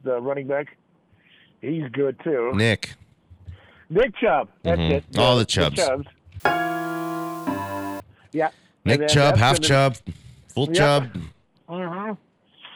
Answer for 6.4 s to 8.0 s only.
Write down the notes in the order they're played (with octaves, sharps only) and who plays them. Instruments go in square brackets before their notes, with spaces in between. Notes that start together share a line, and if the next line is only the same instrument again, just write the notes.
[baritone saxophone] E3 [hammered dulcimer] F4 [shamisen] G#5 [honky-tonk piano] F6 G#6 C#7
[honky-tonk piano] G2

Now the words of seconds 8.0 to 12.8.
Yeah. Nick Chubb, half gonna- Chubb, full Yep. Chubb. hmm